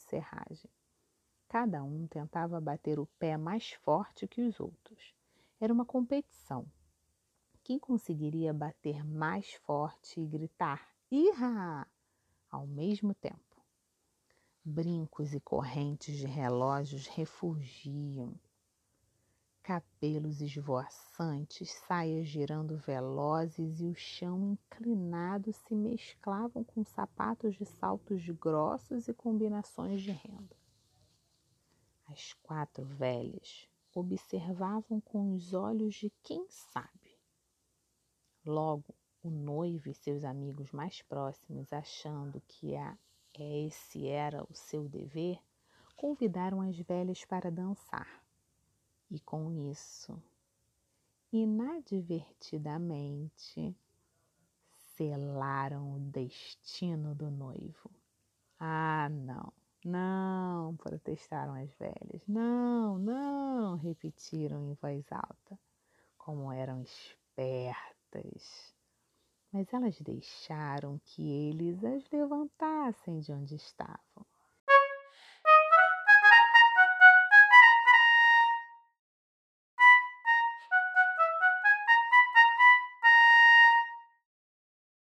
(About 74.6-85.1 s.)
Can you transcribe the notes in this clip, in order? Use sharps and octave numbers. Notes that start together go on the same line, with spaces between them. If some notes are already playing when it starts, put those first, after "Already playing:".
C#5
D#5
E5
F#5
G#5
G#5
A#5
A#5
F#5
F#5
G#5
B5
A#5
B5
A#5
B5
A#5
F#5
F#5
E5
F#5
G#5
A#5
B5
A#5
B5
A#5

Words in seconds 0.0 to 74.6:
serragem. Cada um tentava bater o pé mais forte que os outros. Era uma competição. Quem conseguiria bater mais forte e gritar Irra! ao mesmo tempo? Brincos e correntes de relógios refugiam cabelos esvoaçantes, saias girando velozes e o chão inclinado se mesclavam com sapatos de saltos grossos e combinações de renda. As quatro velhas observavam com os olhos de quem sabe. Logo, o noivo e seus amigos mais próximos, achando que a, esse era o seu dever, convidaram as velhas para dançar e com isso, inadvertidamente, selaram o destino do noivo. Ah, não, não, protestaram as velhas. Não, não, repetiram em voz alta, como eram espertas. Mas elas deixaram que eles as levantassem de onde estavam.